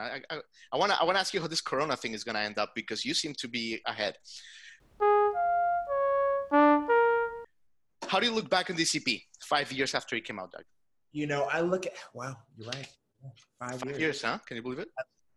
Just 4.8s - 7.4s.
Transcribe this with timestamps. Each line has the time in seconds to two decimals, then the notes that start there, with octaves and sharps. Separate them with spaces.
5.01 G#4
5.35 F5
5.89 C#5
6.52 D4
6.89 A#4